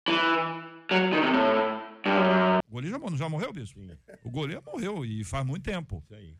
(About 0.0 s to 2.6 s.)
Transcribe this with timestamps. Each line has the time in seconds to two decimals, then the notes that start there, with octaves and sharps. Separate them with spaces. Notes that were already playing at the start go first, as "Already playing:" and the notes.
0.08 E3
0.91 F#3
1.13 D#3
1.23 C3
1.34 A2
2.06 G2
2.17 F#2